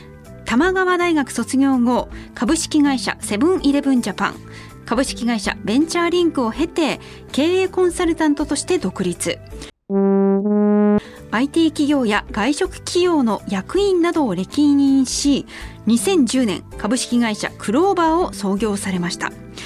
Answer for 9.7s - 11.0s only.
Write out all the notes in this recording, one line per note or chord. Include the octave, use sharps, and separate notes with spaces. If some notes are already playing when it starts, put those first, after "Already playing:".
G3
G#3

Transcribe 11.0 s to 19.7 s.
IT 企業や外食企業の役員などを歴任し 2010年株式会社クローバーを創業されました。